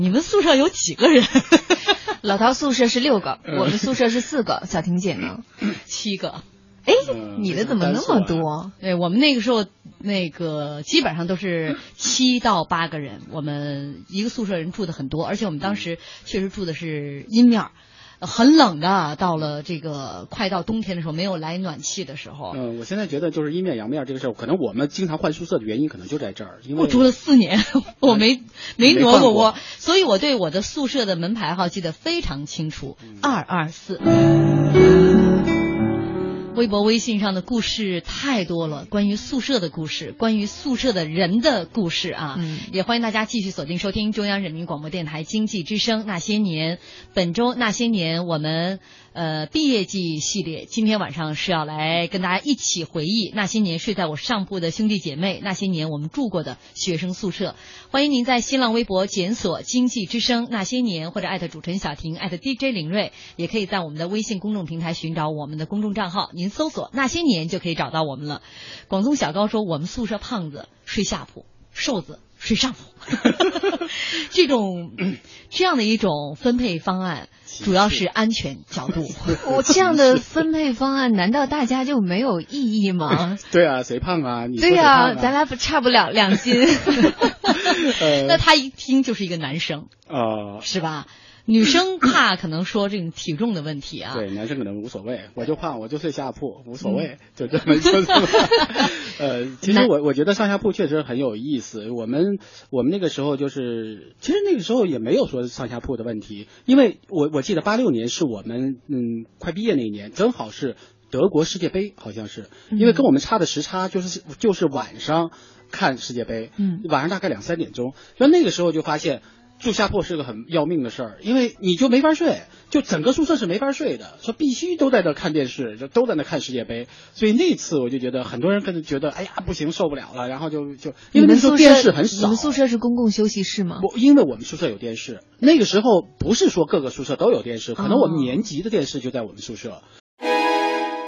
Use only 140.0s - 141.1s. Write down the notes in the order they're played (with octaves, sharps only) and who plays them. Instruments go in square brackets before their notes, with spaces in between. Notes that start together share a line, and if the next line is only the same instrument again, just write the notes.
[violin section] B3 D#4 E4 G#4 B4 G#5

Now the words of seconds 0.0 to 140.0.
你们宿舍有几个人？老陶宿舍是六个，我们宿舍是四个。小婷姐呢？七个。哎，你的怎么那么多？对我们那个时候，那个基本上都是七到八个人，我们一个宿舍人住的很多，而且我们当时确实住的是阴面，很冷的。到了这个快到冬天的时候，没有来暖气的时候。嗯，我现在觉得就是阴面阳面这个事儿，可能我们经常换宿舍的原因可能就在这儿。因为我住了四年，我没没挪过窝，所以我对我的宿舍的门牌号记得非常清楚，二二四。微博、微信上的故事太多了，关于宿舍的故事，关于宿舍的人的故事啊！嗯，也欢迎大家继续锁定收听中央人民广播电台经济之声那些年。本周那些年，我们。呃，毕业季系列，今天晚上是要来跟大家一起回忆那些年睡在我上铺的兄弟姐妹，那些年我们住过的学生宿舍。欢迎您在新浪微博检索“经济之声那些年”或者艾特主持人小婷，艾特 DJ 林睿，也可以在我们的微信公众平台寻找我们的公众账号，您搜索“那些年”就可以找到我们了。广东小高说，我们宿舍胖子睡下铺，瘦子睡上铺，这种这样的一种分配方案。主要是安全角度。我 这样的分配方案，难道大家就没有意义吗？对啊，谁胖啊？你对啊，咱俩不差不了两斤。那他一听就是一个男生啊，是吧？女生怕可能说这种体重的问题啊，对，男生可能无所谓， 我就怕，我就睡下铺，无所谓，就这么就这么。呃，其实我我觉得上下铺确实很有意思。我们我们那个时候就是，其实那个时候也没有说上下铺的问题，因为我我记得八六年是我们嗯快毕业那一年，正好是德国世界杯，好像是，因为跟我们差的时差就是就是晚上看世界杯，嗯，晚上大概两三点钟，那那个时候就发现。住下铺是个很要命的事儿，因为你就没法睡，就整个宿舍是没法睡的，说必须都在那看电视，就都在那看世界杯。所以那次我就觉得很多人可能觉得，哎呀不行，受不了了，然后就就因为那时候电视很少。你们宿舍是公共休息室吗？不，因为我们宿舍有电视。那个时候不是说各个宿舍都有电视，可能我们年级的电视就在我们宿舍，